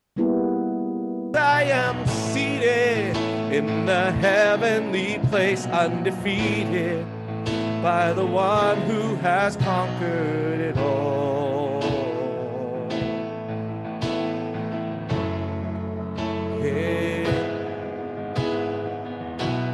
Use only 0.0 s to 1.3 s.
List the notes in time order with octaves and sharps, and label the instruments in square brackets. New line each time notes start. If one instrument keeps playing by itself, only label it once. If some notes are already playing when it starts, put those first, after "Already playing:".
[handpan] G3 A#3 B3 E4 G#4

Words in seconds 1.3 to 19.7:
I am seated in the heavenly place, undefeated by the one who has conquered it all. Yeah.